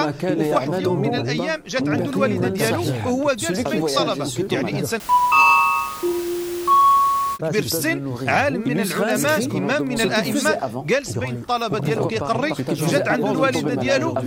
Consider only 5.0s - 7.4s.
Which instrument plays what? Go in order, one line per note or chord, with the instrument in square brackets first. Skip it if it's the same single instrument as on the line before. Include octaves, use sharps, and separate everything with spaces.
[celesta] B5
A#5 C#6 D#6 E7
F4
C#6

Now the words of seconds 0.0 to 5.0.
وفي واحد اليوم من الأيام جات عنده الوالدة ديالو وهو جالس بين الطلبة يعني إنسان